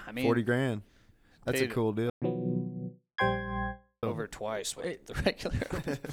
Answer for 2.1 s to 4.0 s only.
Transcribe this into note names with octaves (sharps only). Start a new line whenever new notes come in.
B2 D#3 F3 F#3 B3
A#1 G3 C5 G5 C6 G#6